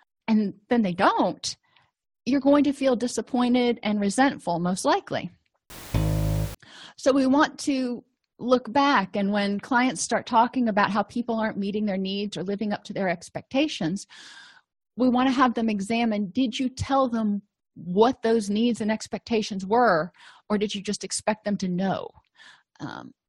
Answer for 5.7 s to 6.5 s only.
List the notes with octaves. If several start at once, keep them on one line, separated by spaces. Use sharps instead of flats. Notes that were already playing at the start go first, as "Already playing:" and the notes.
G#1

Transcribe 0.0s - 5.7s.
and then they don't you're going to feel disappointed and resentful most likely.